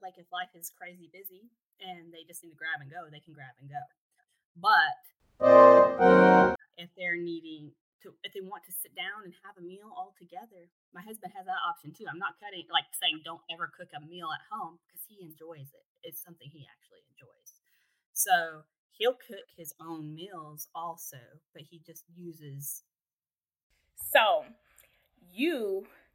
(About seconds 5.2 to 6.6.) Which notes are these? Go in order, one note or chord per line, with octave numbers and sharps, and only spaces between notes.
A#2 C4 C5 D5 D#5
D#2 F#3 C4 A#4 F#5 G5